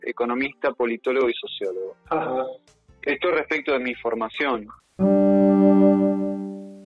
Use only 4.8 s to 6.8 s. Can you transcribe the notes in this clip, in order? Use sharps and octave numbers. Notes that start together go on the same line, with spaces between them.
G3 D4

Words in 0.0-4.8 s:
economista, politólogo y sociólogo. Ajá. Esto respecto de mi formación.